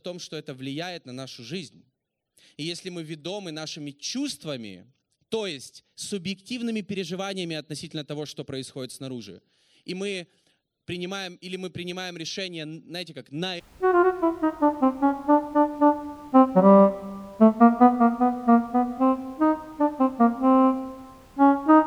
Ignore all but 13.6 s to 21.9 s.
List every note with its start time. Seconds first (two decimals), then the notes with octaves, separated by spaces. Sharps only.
13.83 F#4
13.93 F4
14.04 F#4
14.22 E4
14.43 D#4
14.62 D4
14.82 C4
15.02 C#4
15.28 D4
15.55 D4
15.81 D4
16.34 C4
16.56 F#3
16.61 G3
17.41 A3
17.61 A#3
17.81 B3
18.00 A#3
18.20 B3
18.48 A#3
18.74 B3
19.00 C4
19.40 D#4
19.80 D4
20.00 C4
20.20 A#3
20.39 C4
21.39 C#4
21.69 D#4